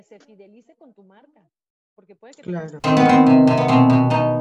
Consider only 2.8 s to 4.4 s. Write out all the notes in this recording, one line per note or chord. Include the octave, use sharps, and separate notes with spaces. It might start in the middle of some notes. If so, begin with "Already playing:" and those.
D#3 C4
B3
D#3 C4
C3
C3
B3
B2 C4
B2
B2 D#4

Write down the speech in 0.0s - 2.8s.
se fidelice con tu marca? Porque puede que te claro.